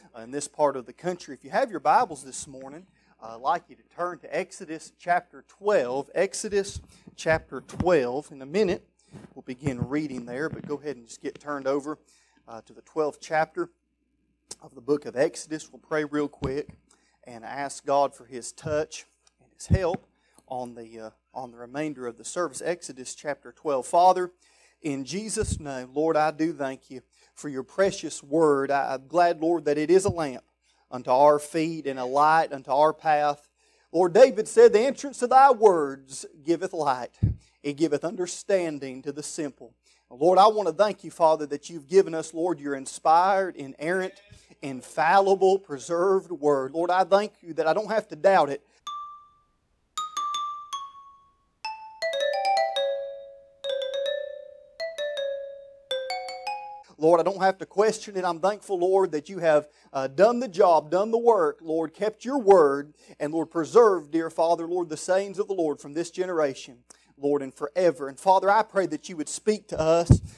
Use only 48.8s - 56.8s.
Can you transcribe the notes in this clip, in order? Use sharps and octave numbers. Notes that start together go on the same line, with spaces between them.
D6
D#6
D6
D6
C#6
A5
E5
C#5
D5
G5
G5
E5
C#5
C#5
C5
C5
C#5
D5
E5
D5
C#5
C5
F#5
F#5
G#5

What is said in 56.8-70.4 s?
Lord, I don't have to question it. I'm thankful, Lord, that you have uh, done the job, done the work, Lord, kept your word, and Lord, preserved, dear Father, Lord, the sayings of the Lord from this generation. Lord, and forever. And Father, I pray that you would speak to us,